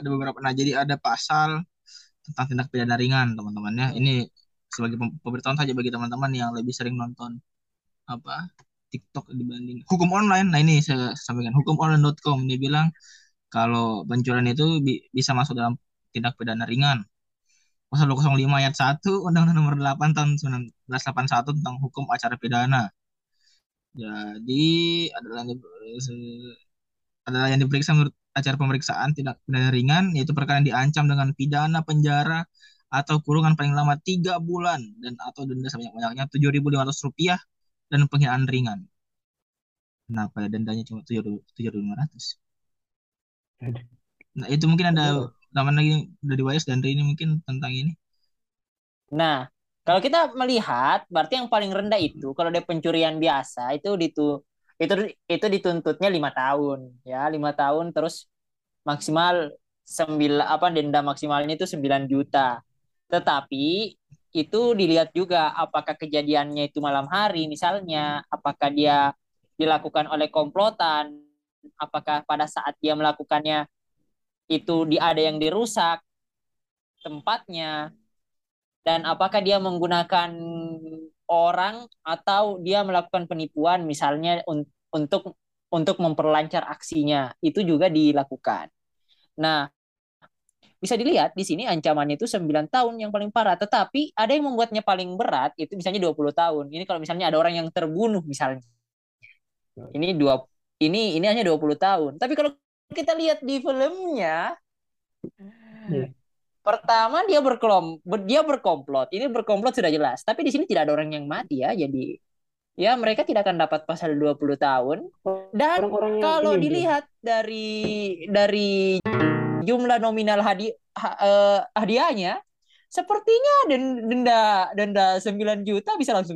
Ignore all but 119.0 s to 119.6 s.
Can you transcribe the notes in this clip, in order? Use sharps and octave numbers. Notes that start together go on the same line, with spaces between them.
A3
B2
D#3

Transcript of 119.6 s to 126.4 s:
jumlah nominal hadi, ha- eh, hadiahnya sepertinya den- denda denda 9 juta bisa langsung